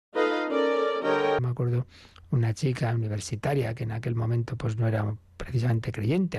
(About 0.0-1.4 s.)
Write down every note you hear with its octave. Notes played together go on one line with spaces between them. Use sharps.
D#4 F4 A4 B4 D#5 F5
C#4 A4 A#4 D5
D3 G3 A#4 C#5 D#5 G5